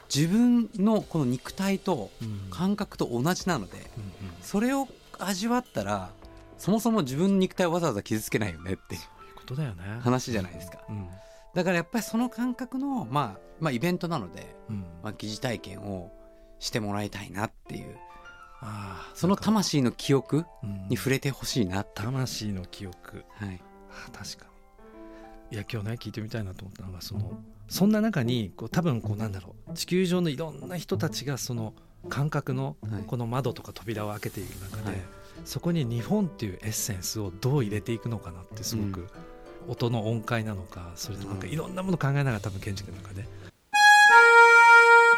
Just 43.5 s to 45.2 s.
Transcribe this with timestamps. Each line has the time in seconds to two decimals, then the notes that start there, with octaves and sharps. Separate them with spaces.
43.74 G#5
44.10 A#4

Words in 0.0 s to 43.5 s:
自分のこの肉体とうん。感覚と同じなのでうんうんそれを味わったらそもそも自分の肉体をわざわざ傷つけないよねっていうことだよね。話じゃないですか。うん。だからやっぱりその感覚の、まあ、まあイベントなので、うん。まあ、疑似体験をしてもらいたいなっていうああその魂の記憶うん。に触れてほしいなう、魂の記憶。はい。ああ確かに。いや今日ね聞いてみたいなと思ったのがそのそんな中にこう多分こうなんだろう地球上のいろんな人たちがその感覚のはい。この窓とか扉を開けている中で、はい。そこに日本っていうエッセンスをどう入れていくのかなってすごく、音の音階なのかそれとなんかいろんなもの考えながら多分ケンジ君の中で